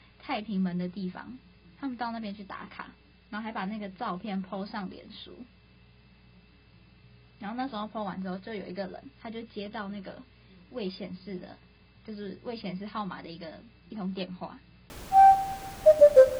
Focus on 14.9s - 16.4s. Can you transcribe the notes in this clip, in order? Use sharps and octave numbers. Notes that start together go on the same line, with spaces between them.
G5
D#5
D5
C5